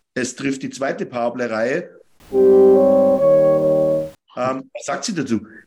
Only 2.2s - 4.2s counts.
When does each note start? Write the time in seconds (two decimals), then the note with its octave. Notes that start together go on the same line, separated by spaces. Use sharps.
2.32 G#2 G3 C4 G4
2.74 C#5
3.18 D#2 D#3 G3 C#5
3.59 C#5